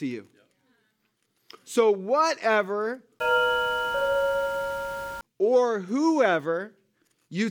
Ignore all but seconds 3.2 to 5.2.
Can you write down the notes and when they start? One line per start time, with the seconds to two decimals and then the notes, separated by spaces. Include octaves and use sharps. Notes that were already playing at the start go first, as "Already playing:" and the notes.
Already playing: B4 D#5 A#5 F6 G#6 D#7 F#7
3.94 C#5
4.15 C#5
4.35 C#5